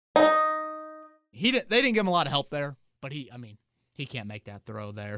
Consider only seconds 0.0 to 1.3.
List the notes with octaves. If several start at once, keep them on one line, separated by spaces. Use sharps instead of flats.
D#4